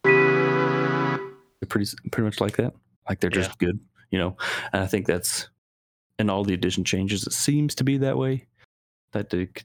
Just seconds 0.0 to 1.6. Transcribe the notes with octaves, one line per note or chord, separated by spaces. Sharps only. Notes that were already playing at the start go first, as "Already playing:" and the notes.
C#3 E3 B3 G4 B6 D#7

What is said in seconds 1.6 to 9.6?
are pretty pretty much like that. Like they're just good, you know. And I think that's in all the addition changes. It seems to be that way. That the,